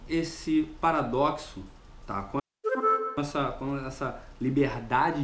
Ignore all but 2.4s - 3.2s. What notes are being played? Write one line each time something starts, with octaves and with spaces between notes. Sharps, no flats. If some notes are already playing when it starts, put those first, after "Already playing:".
A4
C5
C4
A4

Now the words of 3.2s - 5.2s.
essa, com essa liberdade